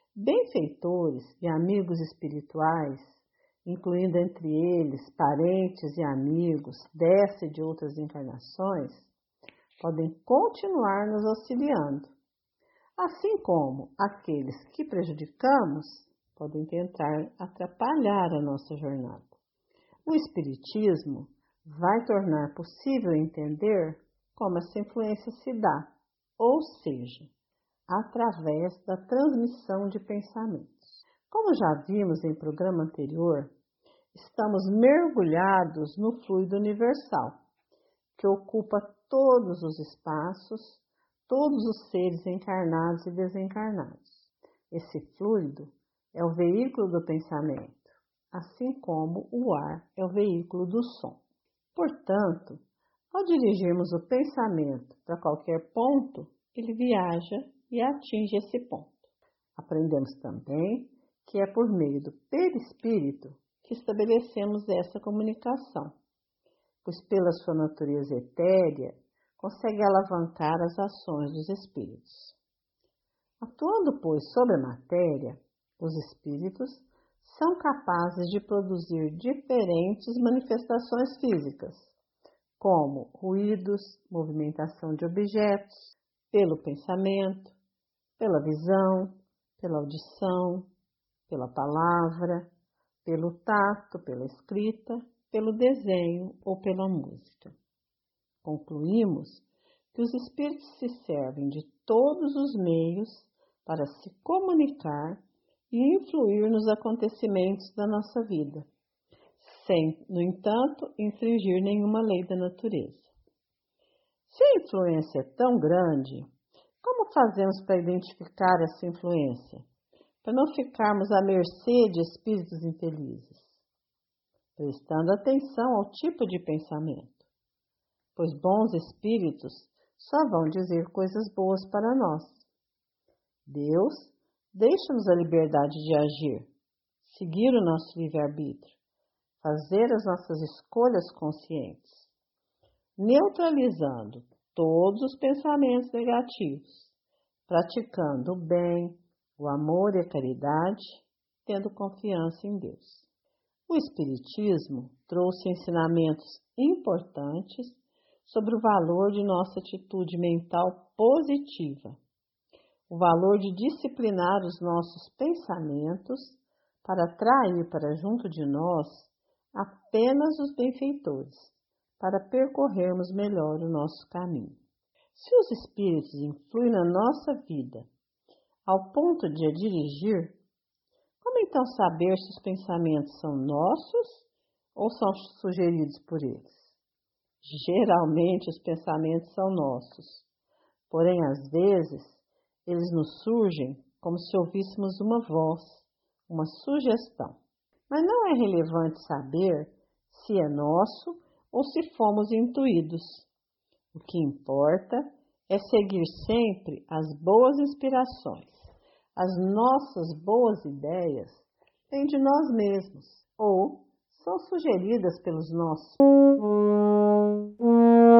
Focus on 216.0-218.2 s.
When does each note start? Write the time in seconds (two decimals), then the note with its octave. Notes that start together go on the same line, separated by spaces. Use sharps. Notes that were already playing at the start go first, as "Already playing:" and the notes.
Already playing: C#4
216.40 G#3
217.62 A#3